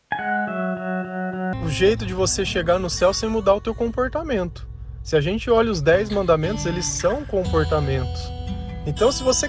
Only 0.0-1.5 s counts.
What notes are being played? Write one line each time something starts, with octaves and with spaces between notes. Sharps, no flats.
G#5
G#3 F#5
F#3 E5
F#3
F#3
F#3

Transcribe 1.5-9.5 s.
o jeito de você chegar no céu sem mudar o teu comportamento. Se a gente olha os dez mandamentos, eles são comportamentos. Então, se você